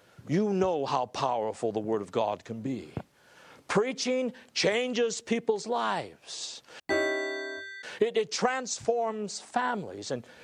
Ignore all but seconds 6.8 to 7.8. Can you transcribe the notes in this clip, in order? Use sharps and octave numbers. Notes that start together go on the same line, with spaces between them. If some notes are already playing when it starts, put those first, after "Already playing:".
C#4 D#4 E4 G4 G6 B6